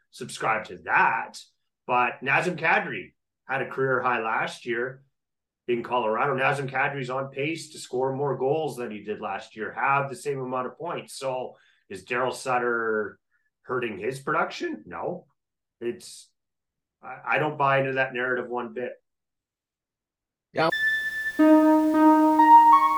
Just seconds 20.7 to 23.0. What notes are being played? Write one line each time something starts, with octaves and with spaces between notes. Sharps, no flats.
A6
D#4
D#4
A#5
C#6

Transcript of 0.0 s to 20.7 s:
subscribe to that. But Nazem Kadri had a career high last year in Colorado. Nazem Kadri's on pace to score more goals than he did last year, have the same amount of points. So is Daryl Sutter hurting his production? No. It's I, I don't buy into that narrative one bit. Yeah,